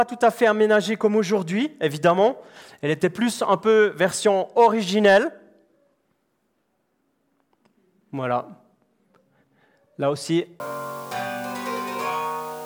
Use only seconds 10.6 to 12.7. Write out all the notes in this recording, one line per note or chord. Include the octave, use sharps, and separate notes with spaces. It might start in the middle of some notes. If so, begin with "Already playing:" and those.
Already playing: C#3 F#3 A#3 C5 D5
B2 G3 B3 D5
C5
B4 C#5
A#4 C5
A4 B4
A#4 C5
D#3 F#3 B3 C#5 D#5